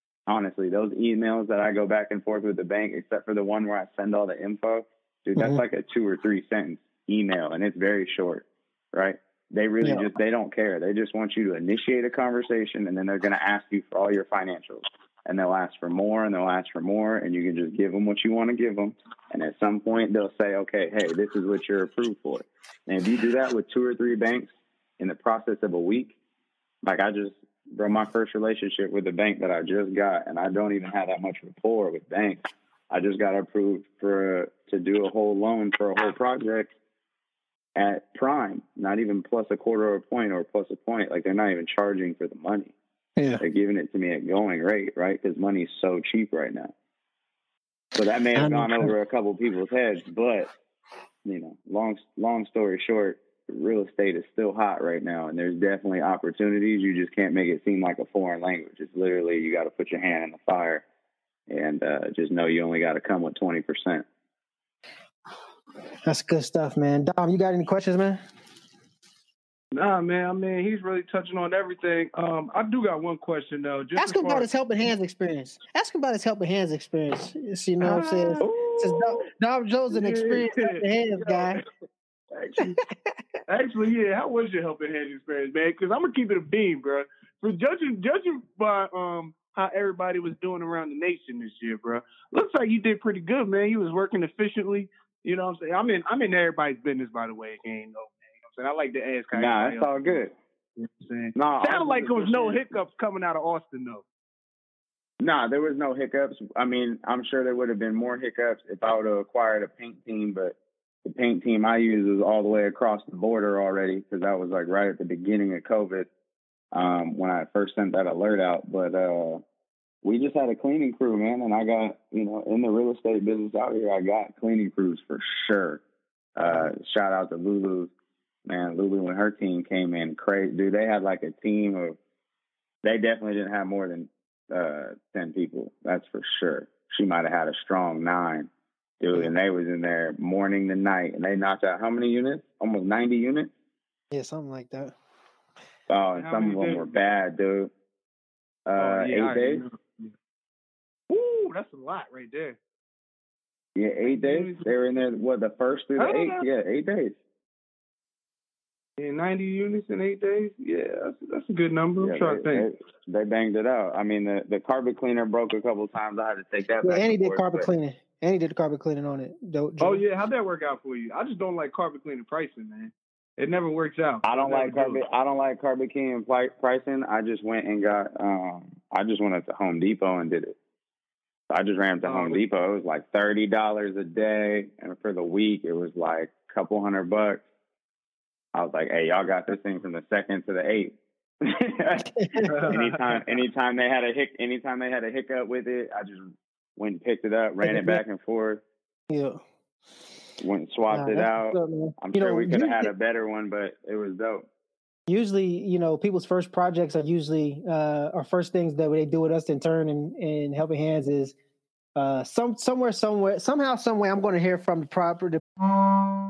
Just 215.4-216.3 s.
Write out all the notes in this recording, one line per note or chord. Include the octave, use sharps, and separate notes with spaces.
G3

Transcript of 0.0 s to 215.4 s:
Honestly, those emails that I go back and forth with the bank, except for the one where I send all the info, dude, that's Mhm. like a two or three sentence email, and it's very short, right? They really Yeah. just they don't care. They just want you to initiate a conversation, and then they're going to ask you for all your financials, and they'll ask for more, and they'll ask for more, and you can just give them what you want to give them, and at some point they'll say, okay, hey, this is what you're approved for. And if you do that with two or three banks, in the process of a week. Like I just, bro, my first relationship with the bank that I just got, and I don't even have that much rapport with banks. I just got approved for to do a whole loan for a whole project at prime, not even plus a quarter of a point or plus a point. Like they're not even charging for the money. Yeah. They're giving it to me at going rate, right? Because money's so cheap right now. So that may have gone over a couple people's heads, but you know, long long story short, real estate is still hot right now, and there's definitely opportunities. You just can't make it seem like a foreign language. It's literally you got to put your hand in the fire, and uh, just know you only got to come with twenty percent. That's good stuff, man. Dom, you got any questions, man? Nah, man. I mean, he's really touching on everything. Um, I do got one question though. Just Ask him about his helping hands experience. Ask him about his helping hands experience. You know what I'm saying? Since Dom, Dom Joe's an experienced helping hands guy. Actually, actually, yeah. How was your helping hands experience, man? Because I'm gonna keep it a beam, bro. For judging, judging by um how everybody was doing around the nation this year, bro, looks like you did pretty good, man. You was working efficiently. You know what I'm saying? I'm in I'm in everybody's business, by the way. Ain't no saying? I like to ask. How nah, it's all good. You know I'm saying? Nah, Sounded like there was no hiccups coming out of Austin, though. Nah, there was no hiccups. I mean, I'm sure there would have been more hiccups if I would have acquired a paint team, but the paint team I use was all the way across the border already because that was like right at the beginning of COVID um, when I first sent that alert out. But uh, we just had a cleaning crew, man, and I got you know in the real estate business out here, I got cleaning crews for sure. Uh, shout out to Lulu man, Lulu and her team came in crazy. Dude, they had like a team of. They definitely didn't have more than uh, ten people. That's for sure. She might have had a strong nine, dude. And they was in there morning to night, and they knocked out how many units? Almost ninety units. Yeah, something like that. Oh, and some of them days? were bad, dude. Uh, oh, yeah, eight days. Ooh, that's a lot right there. Yeah, eight days. They were in there. What the first through the eighth? Yeah, eight days in 90 units in eight days. Yeah, that's, that's a good number. Yeah, I'm trying they, to think. They, they, banged it out. I mean, the, the carpet cleaner broke a couple times. I had to take that. Yeah, and he did carpet but... cleaning. And he did the carpet cleaning on it. Joe, Oh yeah, how'd that work out for you? I just don't like carpet cleaning pricing, man. It never works out. I don't like carpet. I don't like carpet cleaning pricing. I just went and got. um I just went to Home Depot and did it. I just ran to oh, Home Depot. It was like thirty dollars a day, and for the week it was like a couple hundred bucks. I was like, hey, y'all got this thing from the second to the eighth. anytime, anytime they had a hic, anytime they had a hiccup with it, I just went and picked it up, ran it back and forth. Yeah. Went and swapped nah, it out. I'm you sure know, we could have had a better one, but it was dope. Usually, you know, people's first projects are usually uh our first things that they do with us in turn and, and helping hands is uh some somewhere somewhere somehow some way I'm going to hear from the proper the